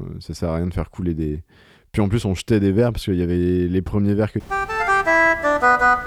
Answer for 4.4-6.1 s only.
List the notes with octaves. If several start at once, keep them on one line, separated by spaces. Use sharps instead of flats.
G4 G5
A4 A5
F5
G4 G5
E4 E5
D4 D5
B3 B4
B3 B4